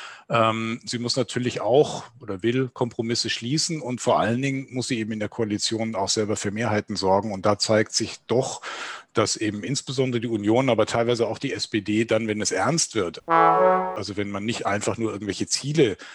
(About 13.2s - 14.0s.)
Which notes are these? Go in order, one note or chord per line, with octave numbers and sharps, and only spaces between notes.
E3 A4 C#5 F#5 C#6
F#3